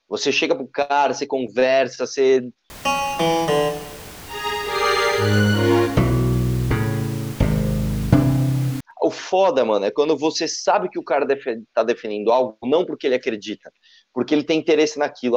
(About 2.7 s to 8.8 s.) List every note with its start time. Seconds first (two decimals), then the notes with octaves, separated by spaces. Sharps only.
2.85 C#4
3.20 E3
3.48 D3
4.25 G#4 A#5
4.62 G4 G#4 A#4 D5 C7
5.16 G#2 F#6
5.50 C#4 F4 A#4
5.97 B1 E3 F#3
6.71 A2 C#3
7.40 G#1 C3
8.12 C3 E3 D4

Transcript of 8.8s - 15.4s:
o foda, mano, é quando você sabe que o cara tá defendendo algo, não porque ele acredita, porque ele tem interesse naquilo.